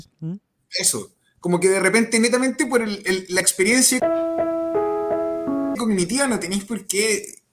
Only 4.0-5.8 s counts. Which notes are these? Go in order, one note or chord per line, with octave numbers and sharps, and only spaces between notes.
E4
E4
G#4
E4
C#4